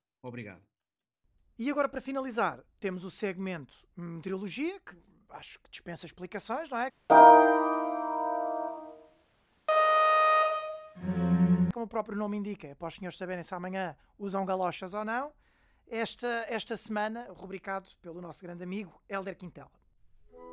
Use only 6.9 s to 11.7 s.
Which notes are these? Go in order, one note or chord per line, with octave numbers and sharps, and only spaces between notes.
A#3 D#4 E4 G5
D#5
F2 F3 F#3